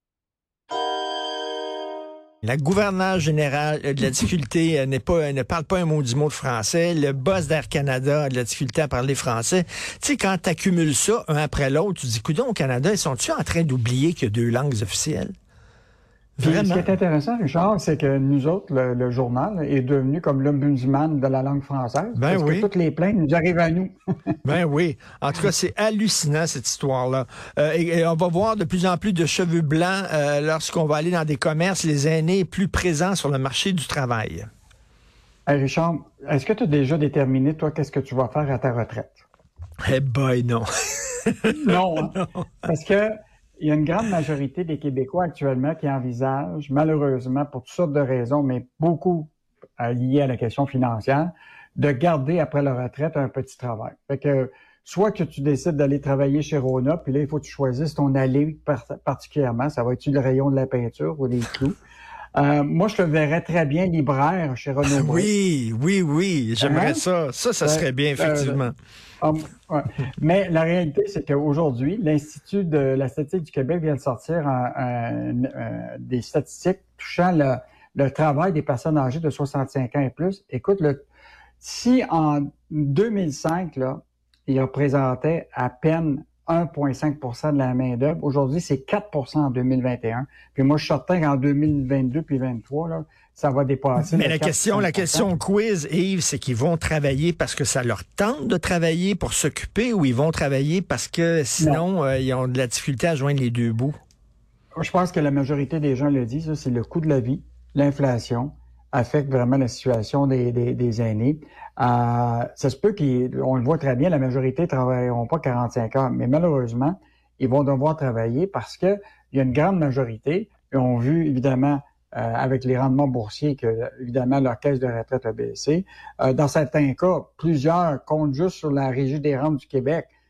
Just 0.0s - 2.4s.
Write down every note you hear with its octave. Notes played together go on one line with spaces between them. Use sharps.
D#4 G4 A#4 F5 F#5 B5 G6 G#6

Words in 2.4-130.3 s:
La gouverneure générale a de la difficulté, euh, n'est pas, euh, ne parle pas un mot du mot de français. Le boss d'Air Canada a de la difficulté à parler français. Tu sais, quand tu accumules ça un après l'autre, tu dis, coudons au Canada, ils sont-tu en train d'oublier qu'il y a deux langues officielles? Puis, ce qui est intéressant, Richard, c'est que nous autres, le, le journal est devenu comme l'ombudsman de la langue française. Ben parce oui. que toutes les plaintes nous arrivent à nous. Ben oui. En tout cas, c'est hallucinant cette histoire-là. Euh, et, et on va voir de plus en plus de cheveux blancs euh, lorsqu'on va aller dans des commerces, les aînés plus présents sur le marché du travail. Hey, Richard, est-ce que tu as déjà déterminé, toi, qu'est-ce que tu vas faire à ta retraite? Eh boy, non. Non, hein? parce que il y a une grande majorité des Québécois actuellement qui envisagent, malheureusement, pour toutes sortes de raisons, mais beaucoup euh, liées à la question financière, de garder après la retraite un petit travail. Fait que soit que tu décides d'aller travailler chez Rona, puis là, il faut que tu choisisses ton allée par- particulièrement. Ça va être le rayon de la peinture ou des clous? Euh, moi, je te verrais très bien libraire chez Renaud. Bré. Oui, oui, oui. J'aimerais Hein? ça. Ça, ça Ben, serait bien, euh, effectivement. Ah, ouais. Mais la réalité, c'est qu'aujourd'hui, l'Institut de la statistique du Québec vient de sortir un- un- un- des statistiques touchant le, le travail des personnes âgées de 65 ans et plus. Écoute, le, si en 2005, là, il représentait à peine 1,5% de la main-d'œuvre. Aujourd'hui, c'est 4% en 2021. Puis moi, je suis certain qu'en 2022 puis 2023, là, ça va dépasser. Mais la question, la question quiz, Yves, c'est qu'ils vont travailler parce que ça leur tente de travailler pour s'occuper ou ils vont travailler parce que sinon, euh, ils ont de la difficulté à joindre les deux bouts? Je pense que la majorité des gens le disent, c'est le coût de la vie, l'inflation, affecte vraiment la situation des, des, des aînés. Euh, ça se peut qu'on le voit très bien, la majorité ne travailleront pas 45 heures, mais malheureusement, ils vont devoir travailler parce que il y a une grande majorité, et on vu évidemment euh, avec les rendements boursiers que évidemment leur caisse de retraite a baissé. Euh, dans certains cas, plusieurs comptent juste sur la régie des rentes du Québec,